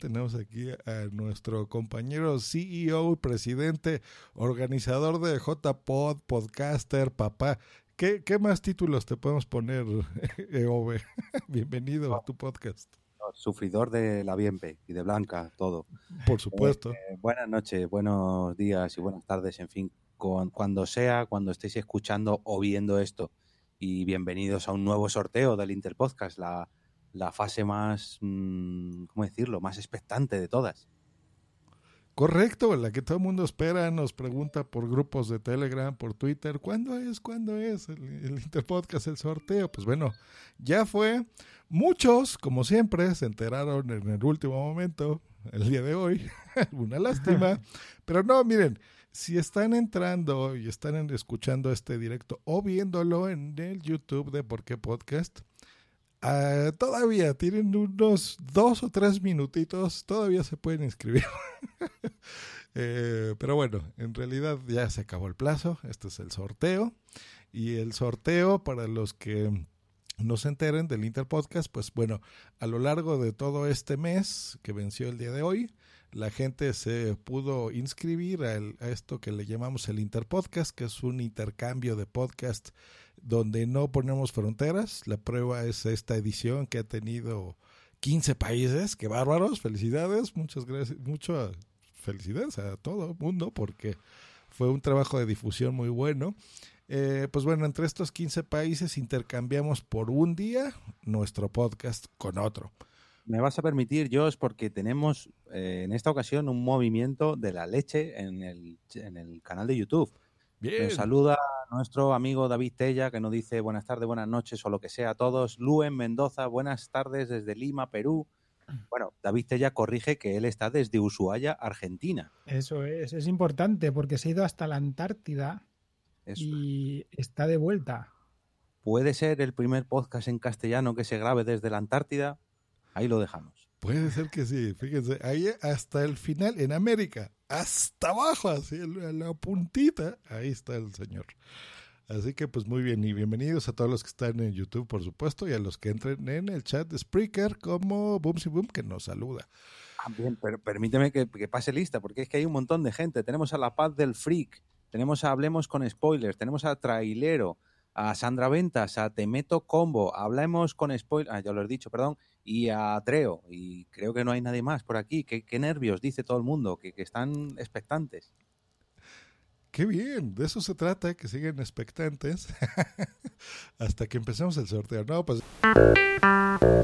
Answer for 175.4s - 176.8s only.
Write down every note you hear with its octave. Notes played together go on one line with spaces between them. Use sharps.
A3
A1
G4
G3
A#1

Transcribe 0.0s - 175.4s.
tenemos aquí a nuestro compañero CEO, presidente, organizador de JPod, podcaster, papá. ¿Qué, qué más títulos te podemos poner, Eove? Bienvenido a tu podcast sufridor de la Bienpe y de Blanca, todo. Por supuesto. Eh, buenas noches, buenos días y buenas tardes, en fin, con, cuando sea, cuando estéis escuchando o viendo esto. Y bienvenidos a un nuevo sorteo del Interpodcast, la, la fase más, mm, ¿cómo decirlo?, más expectante de todas. Correcto, la que todo el mundo espera, nos pregunta por grupos de Telegram, por Twitter, ¿cuándo es? ¿Cuándo es el, el, Interpodcast, el sorteo? Pues bueno, ya fue. Muchos, como siempre, se enteraron en el último momento, el día de hoy. Una lástima. Pero no, miren, si están entrando y están escuchando este directo o viéndolo en el YouTube de Por qué Podcast, Uh, todavía tienen unos dos o tres minutitos, todavía se pueden inscribir. eh, pero bueno, en realidad ya se acabó el plazo, este es el sorteo. Y el sorteo, para los que no se enteren del Interpodcast, pues bueno, a lo largo de todo este mes que venció el día de hoy, la gente se pudo inscribir a, esto que le llamamos el Interpodcast, que es un intercambio de podcast donde no ponemos fronteras. La prueba es esta edición que ha tenido 15 países. ¡Qué bárbaros! Felicidades, muchas gracias, muchas felicidades a todo el mundo porque fue un trabajo de difusión muy bueno. Eh, pues bueno, entre estos 15 países intercambiamos por un día nuestro podcast con otro. Me vas a permitir, Josh, porque tenemos eh, en esta ocasión un movimiento de la leche en el, en el canal de YouTube. Bien. Nos saluda nuestro amigo David Tella, que nos dice buenas tardes, buenas noches o lo que sea a todos. Luen Mendoza, buenas tardes desde Lima, Perú. Bueno, David Tella corrige que él está desde Ushuaia, Argentina. Eso es, es importante porque se ha ido hasta la Antártida Eso. y está de vuelta. ¿Puede ser el primer podcast en castellano que se grabe desde la Antártida? Ahí lo dejamos. Puede ser que sí, fíjense, ahí hasta el final, en América, hasta abajo, así, en la puntita, ahí está el señor. Así que pues muy bien y bienvenidos a todos los que están en YouTube, por supuesto, y a los que entren en el chat de Spreaker como Boomsy Boom que nos saluda. También, pero permíteme que, pase lista, porque es que hay un montón de gente. Tenemos a La Paz del Freak, tenemos a Hablemos con Spoilers, tenemos a Trailero, a Sandra Ventas, a Temeto Combo, Hablemos con Spoilers, ah, ya lo he dicho, perdón, y a Treo. Y creo que no hay nadie más por aquí. Qué, nervios, dice todo el mundo, que están expectantes. Qué bien, de eso se trata, que siguen expectantes hasta que empecemos el sorteo. No, pues